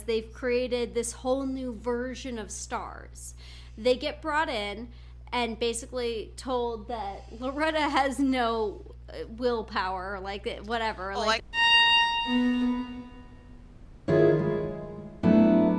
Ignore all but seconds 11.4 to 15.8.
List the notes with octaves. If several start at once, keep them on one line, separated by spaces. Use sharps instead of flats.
A#5
B3
D#3 E4 F4 G#4 C#5
G#3
F#3 A3 B3 D4 E4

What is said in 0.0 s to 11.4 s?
they've created this whole new version of stars they get brought in and basically told that Loretta has no uh, willpower, like uh, whatever. Oh, like